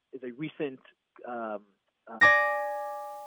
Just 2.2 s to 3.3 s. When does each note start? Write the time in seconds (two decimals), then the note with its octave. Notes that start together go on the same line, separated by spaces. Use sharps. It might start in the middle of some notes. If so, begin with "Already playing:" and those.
2.21 D5 G#5 D6 A#6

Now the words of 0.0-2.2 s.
is a recent um,